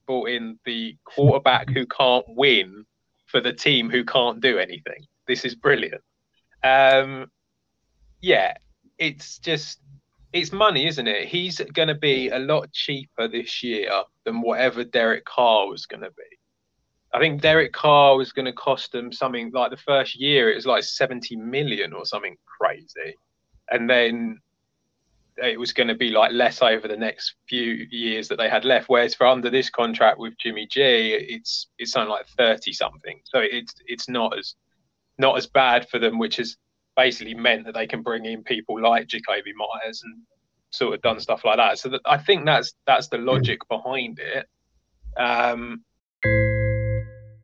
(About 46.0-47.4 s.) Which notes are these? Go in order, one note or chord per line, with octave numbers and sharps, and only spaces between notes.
B1 A2 C5 G#6 B6 C7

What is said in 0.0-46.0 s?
brought in the quarterback who can't win for the team who can't do anything. This is brilliant. Um, yeah, it's just it's money, isn't it? He's going to be a lot cheaper this year than whatever Derek Carr was going to be. I think Derek Carr was going to cost them something like the first year it was like 70 million or something crazy. And then it was going to be like less over the next few years that they had left. Whereas for under this contract with Jimmy G, it's it's something like 30 something. So it's it's not as not as bad for them, which has basically meant that they can bring in people like Jakobi Myers and sort of done stuff like that. So that, I think that's that's the logic behind it. Um,